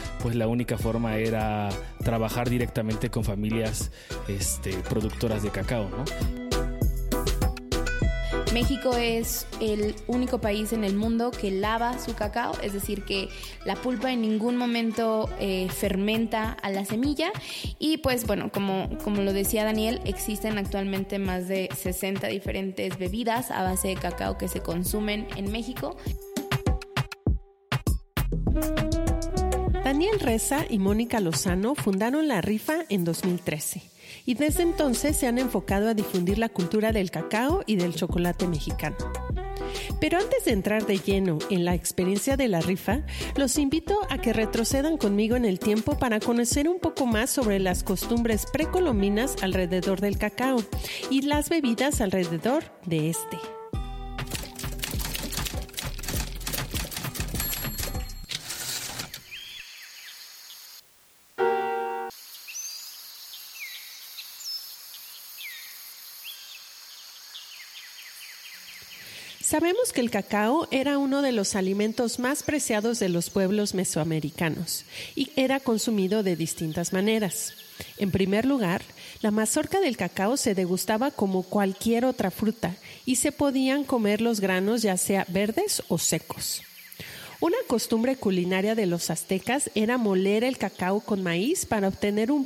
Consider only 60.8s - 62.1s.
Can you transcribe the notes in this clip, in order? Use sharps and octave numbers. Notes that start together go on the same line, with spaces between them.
A#3 F#4 G4 A#4